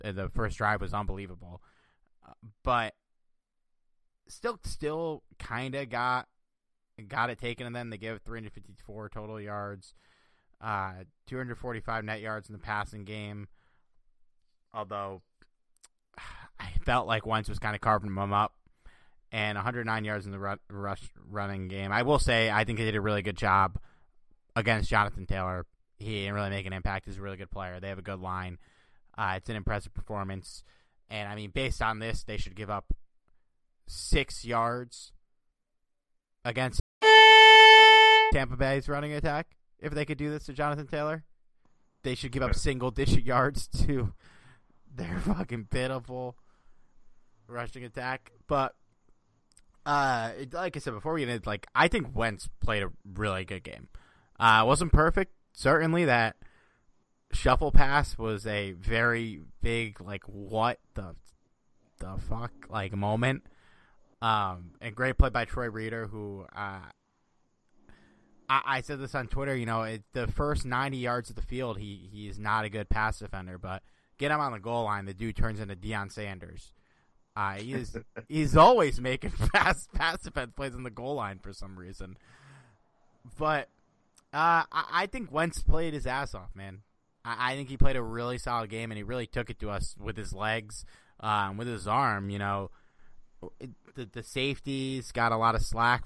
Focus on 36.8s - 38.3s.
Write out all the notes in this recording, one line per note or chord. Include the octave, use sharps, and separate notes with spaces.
A4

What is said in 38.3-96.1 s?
Tampa Bay's running attack if they could do this to Jonathan Taylor. They should give up single digit yards to their fucking pitiful rushing attack. But uh, like I said before, we into like I think Wentz played a really good game. Uh, wasn't perfect, certainly. That shuffle pass was a very big like what the the fuck like moment. Um, and great play by Troy Reeder, who uh, I, I said this on Twitter. You know, it, the first ninety yards of the field, he he is not a good pass defender, but get him on the goal line, the dude turns into Deion Sanders. Uh, he is he's always making fast pass defense plays on the goal line for some reason. But uh, I, I think Wentz played his ass off, man. I, I think he played a really solid game, and he really took it to us with his legs, um, with his arm. You know, it, the the safeties got a lot of slack